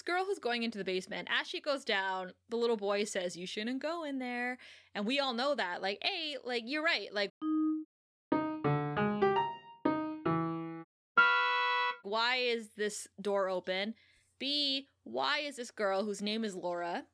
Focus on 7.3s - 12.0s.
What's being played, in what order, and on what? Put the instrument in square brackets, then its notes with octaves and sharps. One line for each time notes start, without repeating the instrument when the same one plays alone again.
[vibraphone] D#4
[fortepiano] D#4
D3
G#3
G4
A#5
D#4
E3
[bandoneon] B4 C#6 E6 [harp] F6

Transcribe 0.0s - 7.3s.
girl who's going into the basement, as she goes down, the little boy says, "You shouldn't go in there," and we all know that. Like, a, like you're right. Like,